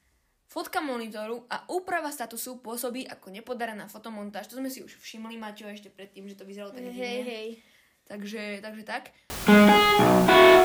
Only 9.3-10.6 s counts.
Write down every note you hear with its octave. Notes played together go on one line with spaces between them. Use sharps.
G#3
G#4
B1
E4 F#4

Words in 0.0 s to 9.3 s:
Fotka monitoru a úprava statusu pôsobí ako nepodarená fotomontáž. To sme si už všimli, Maťo, ešte predtým, že to vyzeralo tak Hej, hej. Takže, takže tak.